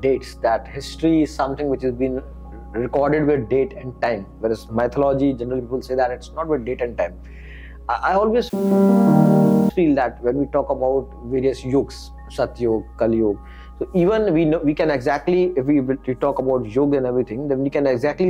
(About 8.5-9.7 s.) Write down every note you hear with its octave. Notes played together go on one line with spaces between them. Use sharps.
G3
G3
A#3
D#3
G3
D#3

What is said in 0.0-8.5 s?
dates, that history is something which has been recorded with date and time, whereas mythology, generally people say that it's not with date and time. I, always